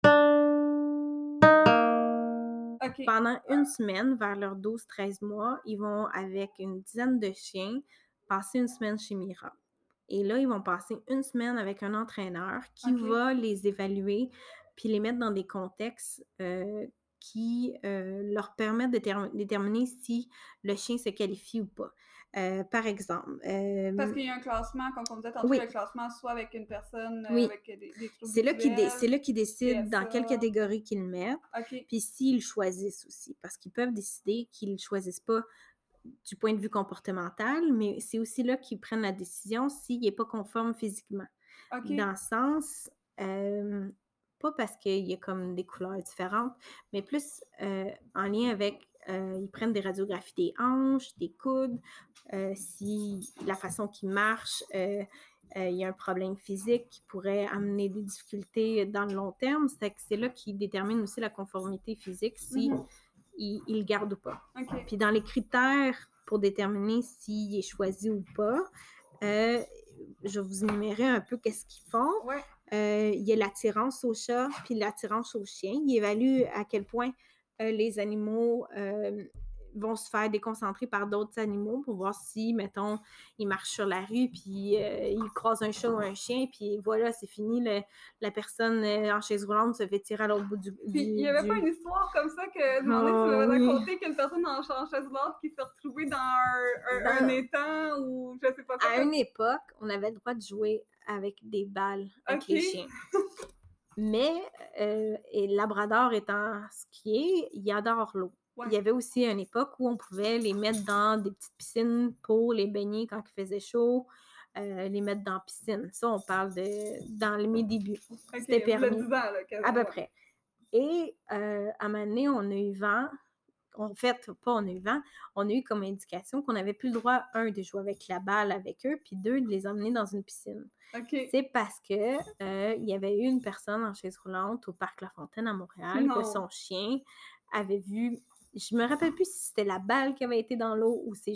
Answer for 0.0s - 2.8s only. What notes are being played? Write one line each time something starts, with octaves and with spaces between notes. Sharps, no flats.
D4
D#4
A#3